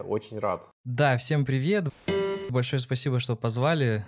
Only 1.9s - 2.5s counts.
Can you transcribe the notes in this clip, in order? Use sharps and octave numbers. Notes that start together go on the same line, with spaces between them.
G3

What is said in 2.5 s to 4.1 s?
Большое спасибо, что позвали.